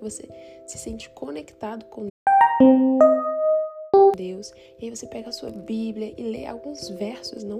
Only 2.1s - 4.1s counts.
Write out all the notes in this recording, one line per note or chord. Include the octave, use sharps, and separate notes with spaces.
G5
A#5
C4
D#5
G4